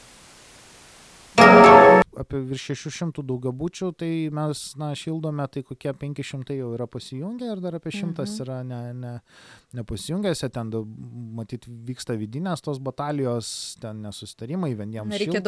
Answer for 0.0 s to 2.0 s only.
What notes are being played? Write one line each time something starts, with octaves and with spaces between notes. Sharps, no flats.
E2 C3 F#3 A#3 G#4 A#4
A4 C#5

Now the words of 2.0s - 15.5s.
apie virš 600 daugiabučių, tai mes, na, šildome, tai kokie 500 jau yra pasijungę ir dar apie 100 mhm. yra ne, ne, nepasijungęs, ten, matyt, vyksta vidinės tos batalijos, ten nesustarimai vieniems. Nereikia šild...